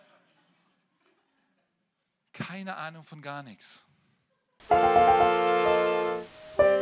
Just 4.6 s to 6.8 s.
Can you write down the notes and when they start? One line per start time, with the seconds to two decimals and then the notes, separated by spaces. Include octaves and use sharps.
4.70 F3 A#3 F4 A4 F5
4.83 G5
4.96 F5
5.08 G5
5.20 F5
5.65 D#5
6.58 G3 C4 G4 D5